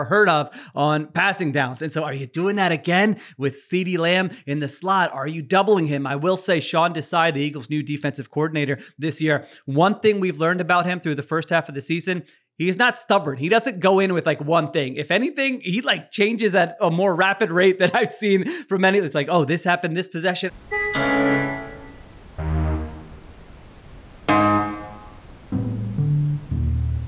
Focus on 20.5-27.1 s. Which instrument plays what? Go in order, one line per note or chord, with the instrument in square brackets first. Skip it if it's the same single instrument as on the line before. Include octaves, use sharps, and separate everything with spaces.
[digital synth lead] G#4 [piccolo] B6
[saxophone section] A2 E3 A3 [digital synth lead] C#3 [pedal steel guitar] G#3 C#4 D4
[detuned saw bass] D#2
[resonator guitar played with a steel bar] G#2
[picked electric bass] A2 G3 B3 C4
D3
D#2 A#2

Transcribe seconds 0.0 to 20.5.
heard of on passing downs. And so, are you doing that again with CeeDee Lamb in the slot? Are you doubling him? I will say, Sean Desai, the Eagles' new defensive coordinator this year, one thing we've learned about him through the first half of the season He's not stubborn. He doesn't go in with like one thing. If anything, he like changes at a more rapid rate than I've seen from many. It's like, oh, this happened this possession.